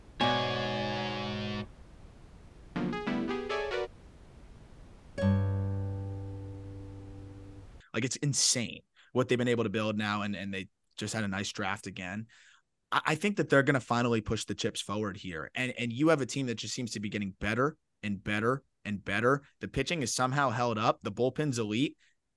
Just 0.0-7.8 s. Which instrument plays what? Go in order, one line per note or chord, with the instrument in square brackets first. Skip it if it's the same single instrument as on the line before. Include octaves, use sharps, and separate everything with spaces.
[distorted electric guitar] G#2 [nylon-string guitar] B2 D5 [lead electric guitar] C#5 [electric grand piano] G#5
[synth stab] B2 D3 F3 F#3 A#3
G#4
D3 G3 A3 B3 E4
B3 G4 G#4
G#4 A4 C#5 D5 E5 G#5
F#4 A#4 B4 D5
[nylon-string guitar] G2 C#5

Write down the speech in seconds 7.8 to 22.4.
Like it's insane what they've been able to build now, and and they just had a nice draft again. I, think that they're going to finally push the chips forward here, and and you have a team that just seems to be getting better and better and better. The pitching is somehow held up. The bullpen's elite.